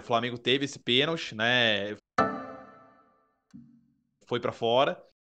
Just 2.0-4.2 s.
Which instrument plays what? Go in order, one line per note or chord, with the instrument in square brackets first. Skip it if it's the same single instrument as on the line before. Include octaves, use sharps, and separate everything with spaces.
[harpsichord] C4 D4 A4 D5 E5 F#5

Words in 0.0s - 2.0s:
O Flamengo teve esse pênalti, né?